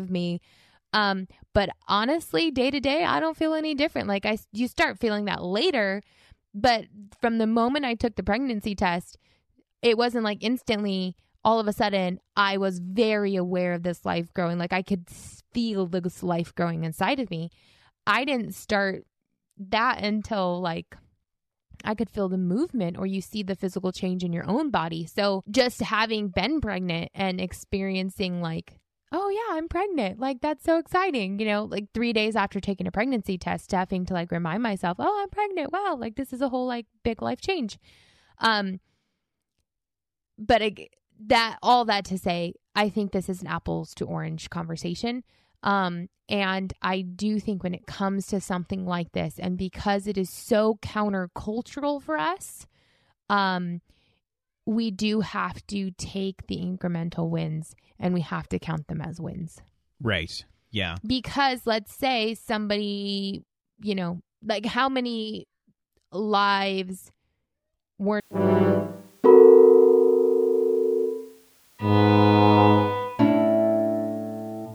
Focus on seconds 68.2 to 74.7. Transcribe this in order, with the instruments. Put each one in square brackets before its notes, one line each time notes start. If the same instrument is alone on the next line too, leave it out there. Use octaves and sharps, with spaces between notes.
[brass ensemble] G#2 E3 F#3 G3
[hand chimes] C4 F#4 A4 A#4 B5
[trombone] G#2 [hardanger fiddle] B3
[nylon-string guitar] A2 C#4 D4 E4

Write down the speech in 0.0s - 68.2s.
of me. Um, but honestly, day to day, I don't feel any different. Like I, you start feeling that later, but from the moment I took the pregnancy test, it wasn't like instantly. All of a sudden, I was very aware of this life growing. Like I could feel this life growing inside of me. I didn't start that until like I could feel the movement or you see the physical change in your own body. So just having been pregnant and experiencing like, oh yeah, I'm pregnant. Like that's so exciting. You know, like three days after taking a pregnancy test, having to like remind myself, oh, I'm pregnant. Wow. Like this is a whole like big life change. Um, but ag- that all that to say, I think this is an apples to orange conversation. Um, and I do think when it comes to something like this, and because it is so countercultural for us, um, we do have to take the incremental wins and we have to count them as wins. Right. Yeah. Because let's say somebody, you know, like how many lives were